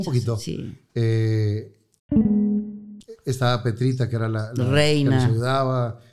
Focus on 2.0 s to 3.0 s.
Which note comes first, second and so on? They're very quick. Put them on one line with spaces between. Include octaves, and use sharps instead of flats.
D4 A3 B3 G#3